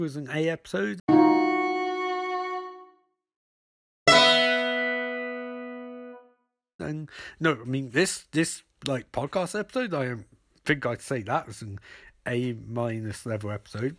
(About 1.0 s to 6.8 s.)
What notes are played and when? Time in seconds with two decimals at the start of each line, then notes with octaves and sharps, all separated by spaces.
1.09 D#4 F4 F#4
4.08 B3 E5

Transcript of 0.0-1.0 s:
was an A episode,